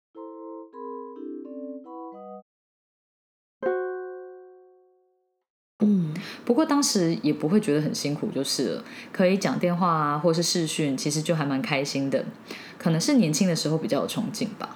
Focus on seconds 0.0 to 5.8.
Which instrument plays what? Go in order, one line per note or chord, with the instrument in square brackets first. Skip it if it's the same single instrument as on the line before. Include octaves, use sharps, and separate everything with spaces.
[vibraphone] E4 A4 C5 A#5 C6
C4 G#4 A#4 B5 C6
C4 D4 E4 G4 A4
C4 C#4 A4 D5
E4 B4 F#5 B5 C#6
G3 B4 D#5 F#5 D#6
[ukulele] F#4 C5